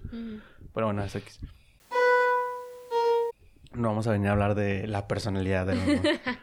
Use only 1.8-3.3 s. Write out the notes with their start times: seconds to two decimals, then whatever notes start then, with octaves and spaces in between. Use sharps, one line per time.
1.92 B4
2.91 A#4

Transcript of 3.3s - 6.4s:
No vamos a venir a hablar de la personalidad de Elon Musk.